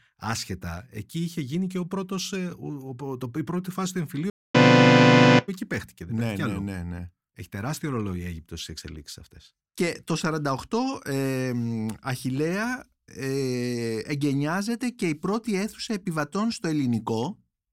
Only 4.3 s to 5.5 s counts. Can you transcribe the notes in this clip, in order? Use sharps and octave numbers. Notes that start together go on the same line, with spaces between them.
B2 D3 F3 B3 C4